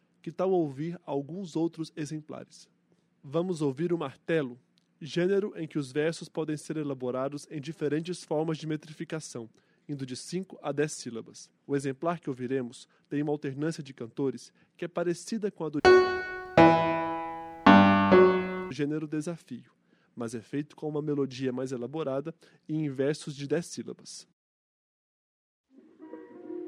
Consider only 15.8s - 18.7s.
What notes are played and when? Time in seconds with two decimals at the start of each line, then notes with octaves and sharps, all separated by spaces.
15.85 F#4
16.57 E3
17.67 G2
18.12 F#3